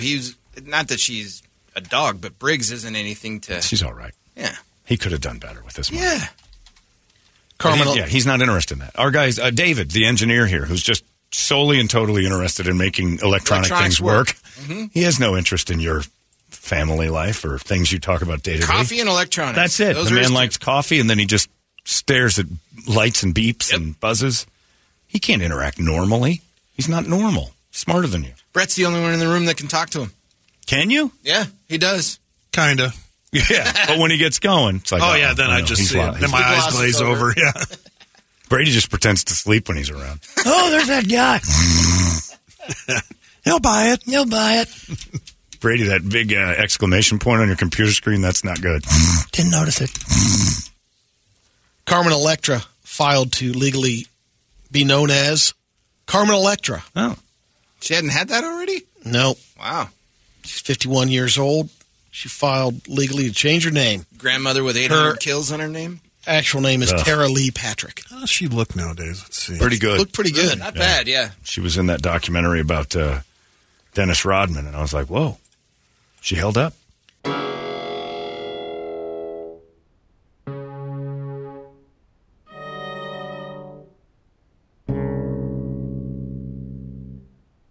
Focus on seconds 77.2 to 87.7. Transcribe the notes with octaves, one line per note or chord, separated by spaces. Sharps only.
E2 C#3 F#3 A#3 E5 F5
C#3
D3 F#3 G3 D#5 A#6
C2 C#3